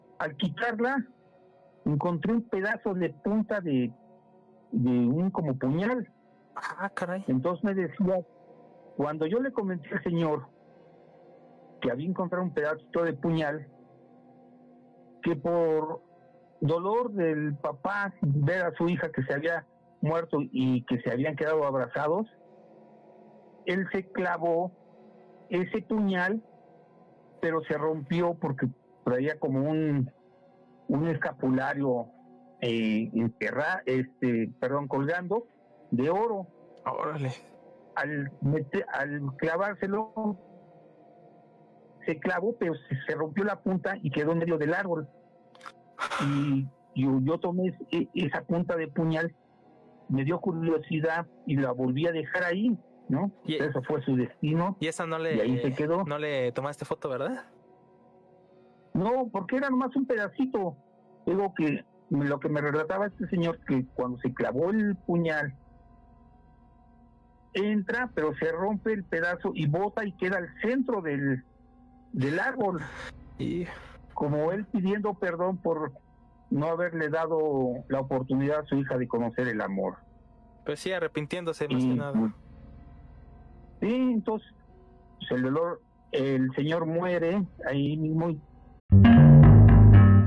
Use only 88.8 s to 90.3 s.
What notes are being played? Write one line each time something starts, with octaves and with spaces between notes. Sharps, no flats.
G2
A#3
D3
G#1
G#1
G2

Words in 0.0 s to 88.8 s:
Al quitarla, encontré un pedazo de punta de, de un como puñal. Ah, caray. Entonces me decía, cuando yo le comenté al señor que había encontrado un pedacito de puñal, que por dolor del papá ver a su hija que se había muerto y que se habían quedado abrazados, él se clavó ese puñal, pero se rompió porque traía como un, un escapulario eh, enterra- este, perdón, colgando de oro Órale. al, meter- al clavárselo se clavó pero se, se rompió la punta y quedó en medio del árbol y yo, yo tomé e- esa punta de puñal me dio curiosidad y la volví a dejar ahí no Y- eso fue su destino Y esa no le, Y ahí se quedó. no le tomaste foto, ¿verdad? No porque era nomás un pedacito. Digo que lo que me relataba este señor que cuando se clavó el puñal entra pero se rompe el pedazo y bota y queda al centro del del árbol. Y como él pidiendo perdón por no haberle dado la oportunidad a su hija de conocer el amor. Pues sí, arrepintiéndose más y que nada. pues, sí entonces pues, el dolor el señor muere ahí mismo y,